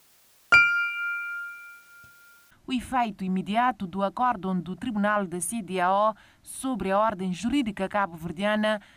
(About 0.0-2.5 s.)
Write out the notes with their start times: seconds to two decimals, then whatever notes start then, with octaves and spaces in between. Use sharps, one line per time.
0.52 F6 D7